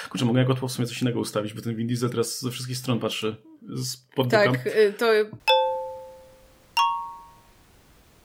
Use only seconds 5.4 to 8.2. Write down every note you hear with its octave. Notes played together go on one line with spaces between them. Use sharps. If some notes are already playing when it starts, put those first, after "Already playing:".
C5 A5
A#5 C#6